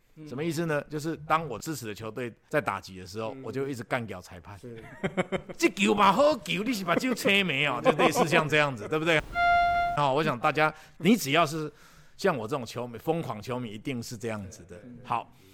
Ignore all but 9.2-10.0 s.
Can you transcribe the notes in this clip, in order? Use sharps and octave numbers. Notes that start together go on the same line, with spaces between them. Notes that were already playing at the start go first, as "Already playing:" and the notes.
F5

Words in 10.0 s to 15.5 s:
哈，我想大家，你只要是。像我这种球迷，疯狂球迷一定是这样子的。好，